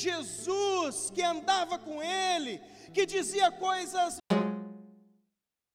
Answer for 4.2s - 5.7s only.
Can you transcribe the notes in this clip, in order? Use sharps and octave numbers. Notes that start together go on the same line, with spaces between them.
F3 F#3 G#3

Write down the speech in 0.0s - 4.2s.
Jesus que andava com ele, que dizia coisas